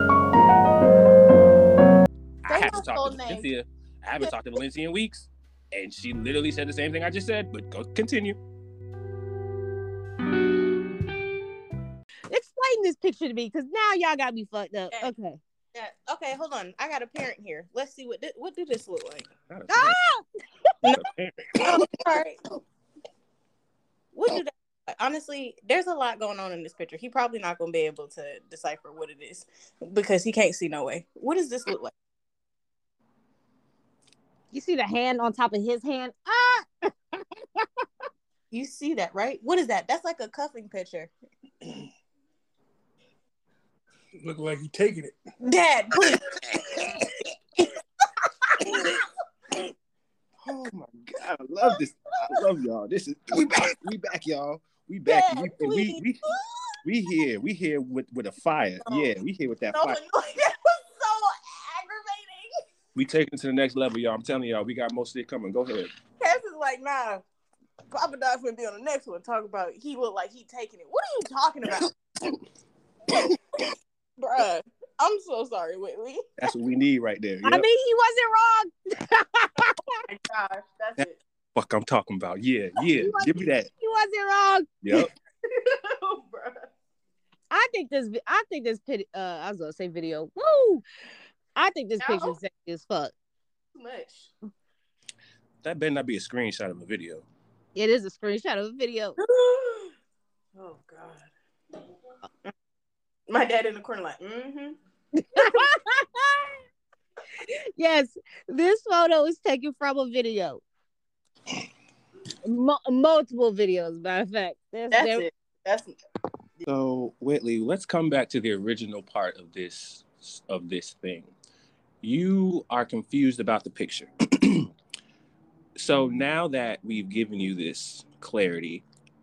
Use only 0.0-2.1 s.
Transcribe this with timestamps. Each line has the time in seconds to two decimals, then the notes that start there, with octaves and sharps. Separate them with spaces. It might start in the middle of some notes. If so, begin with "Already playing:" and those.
Already playing: F#2 C#3 G#3 F6
0.09 C#6
0.33 G#2 F3 A#3 A#5
0.49 F#5
0.65 D#5
0.81 G#2 F#3 A#3 C5
1.05 C5
1.29 F#2 F3 A#3 C5
1.77 C3 F#3 A#3 C#5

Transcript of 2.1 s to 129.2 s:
I Say haven't my talked full to name. Valyncia. I haven't talked to Valyncia in weeks, and she literally said the same thing I just said. But go continue. Explain this picture to me, because now y'all got me fucked up. Okay. Okay. Yeah. Okay, hold on. I got a parent here. Let's see what thi- what do this look like. Not Ah! parent. Oh, sorry. What do that? Honestly, there's a lot going on in this picture. He probably not gonna be able to decipher what it is because he can't see no way. What does this look like? You see the hand on top of his hand? Ah! You see that, right? What is that? That's like a cuffing picture. Look like he taking it. Dad, please. Oh my god, I love this. I love y'all. This is we back. We back, y'all. We back. Dad, we, and we, we we here. We here with with a fire. No. Yeah, we here with that No, fire. that was so aggravating. We taking it to the next level, y'all. I'm telling y'all, we got most of it coming. Go ahead. Cass is like, nah. Papa Doc's gonna be on the next one. Talk about he look like he taking it. What are you talking about, Bruh. I'm so sorry, Whitley. That's what we need right there. I mean, he wasn't wrong. Oh my gosh, that's it. Fuck, I'm talking about. Yeah, yeah. Give me that. He wasn't wrong. Yep. Bruh. I think this. I think this. Pit, uh, I was gonna say video. Woo! I think this No. picture sexy as fuck. Too much. That better not be a screenshot of a video. It is a screenshot of a video. oh God. My dad in the corner like, mm-hmm. yes, this photo is taken from a video. Mu- multiple videos, matter of fact. There's, That's there- it. That's it. So Whitley, let's come back to the original part of this of this thing. You are confused about the picture. so now that we've given you this clarity,